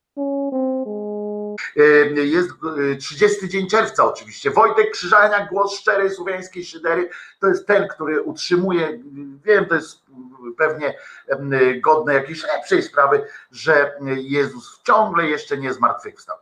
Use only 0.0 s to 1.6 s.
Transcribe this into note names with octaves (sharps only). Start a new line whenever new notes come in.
C#4
C4
G#3